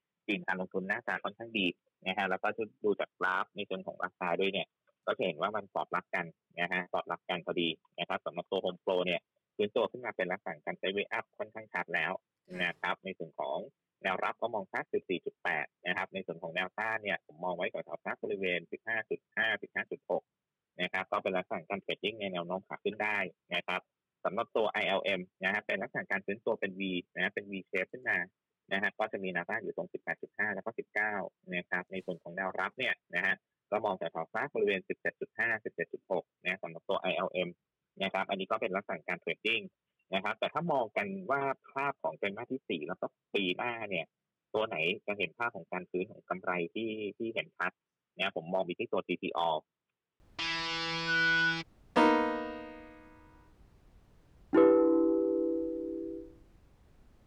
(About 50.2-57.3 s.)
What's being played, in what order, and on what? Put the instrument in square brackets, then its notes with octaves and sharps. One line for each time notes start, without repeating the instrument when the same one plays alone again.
[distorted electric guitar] E3
[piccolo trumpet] F#6
[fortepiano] A#3 B3 D#4
[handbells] D4 E4 G4 B4